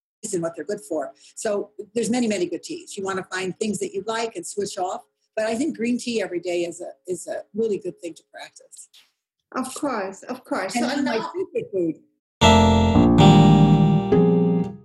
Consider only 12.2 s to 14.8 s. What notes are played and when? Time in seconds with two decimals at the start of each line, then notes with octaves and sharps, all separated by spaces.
12.42 F1 A#3 D4 E5
12.95 A#1
13.18 A#2 D#3 E3 G3 G#3
14.12 F3 B3 C4 G#4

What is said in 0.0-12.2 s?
and what they're good for. So there's many many good teas. You want to find things that you like and switch off but I think green tea every day is a is a really good thing to practice. Of course, of course. And so my superfood.